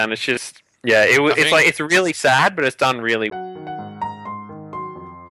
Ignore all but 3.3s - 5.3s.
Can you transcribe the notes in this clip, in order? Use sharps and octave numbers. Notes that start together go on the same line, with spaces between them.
F#3 F#5
D#3
F#5
G#2
G#2 A#5
G#2 C6
D#3
F#3 C6
F2